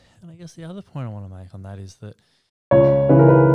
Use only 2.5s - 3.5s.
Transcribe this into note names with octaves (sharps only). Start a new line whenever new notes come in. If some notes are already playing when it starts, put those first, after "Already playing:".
C#2 C#5
C#3 E3 B4
A#4
B4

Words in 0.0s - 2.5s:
and I guess the other point I want to make on that is that